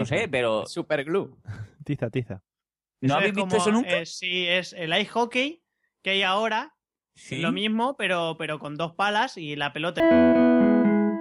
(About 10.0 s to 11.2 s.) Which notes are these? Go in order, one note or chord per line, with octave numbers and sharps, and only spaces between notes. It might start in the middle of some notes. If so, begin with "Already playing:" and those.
Already playing: E4
B3
B3
G#3
G#3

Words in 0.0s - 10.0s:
sé, pero... Super glue. Tiza, tiza. ¿No habéis es visto como, eso nunca? eh, sí, es el ice hockey que hay ahora, Sí. Lo mismo, pero, pero con dos palas y la pelota.